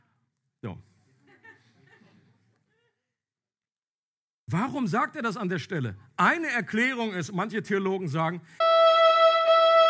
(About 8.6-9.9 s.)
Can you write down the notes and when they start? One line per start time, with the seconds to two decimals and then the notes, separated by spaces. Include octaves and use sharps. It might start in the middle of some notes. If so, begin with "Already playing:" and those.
Already playing: E5
9.47 E5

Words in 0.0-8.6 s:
So. Warum sagt er das an der Stelle? Eine Erklärung ist, manche Theologen sagen,